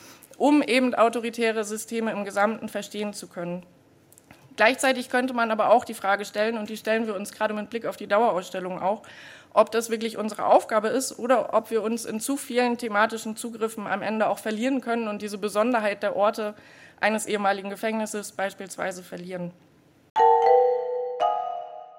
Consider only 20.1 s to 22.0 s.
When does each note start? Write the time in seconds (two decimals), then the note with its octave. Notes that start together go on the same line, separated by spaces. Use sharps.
20.16 A#4 F#5 G5 A5
20.42 B4 E5 F#5 G5
21.20 D#5 F5 F#5 G#5 D#6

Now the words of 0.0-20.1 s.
um eben autoritäre Systeme im Gesamten verstehen zu können. Gleichzeitig könnte man aber auch die Frage stellen, und die stellen wir uns gerade mit Blick auf die Dauerausstellung auch, ob das wirklich unsere Aufgabe ist oder ob wir uns in zu vielen thematischen Zugriffen am Ende auch verlieren können und diese Besonderheit der Orte eines ehemaligen Gefängnisses beispielsweise verlieren.